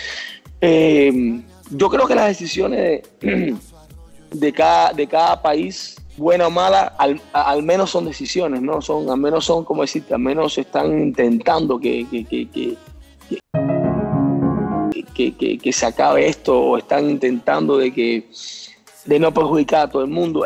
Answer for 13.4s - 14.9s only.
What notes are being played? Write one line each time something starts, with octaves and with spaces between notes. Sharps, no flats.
C#3 D#5
F3 E5
D2 D#5
G#3
C#3
F3
D2
G#3
D#3 F5